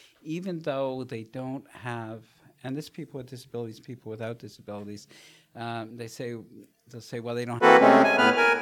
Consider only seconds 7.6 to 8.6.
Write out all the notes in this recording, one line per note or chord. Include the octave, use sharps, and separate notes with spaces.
E3 A#3 C4 F#4 A4 B4
C3 G#3 A3 C4 C#4
G#5
A2 B3 B4 F6
A#4 G#5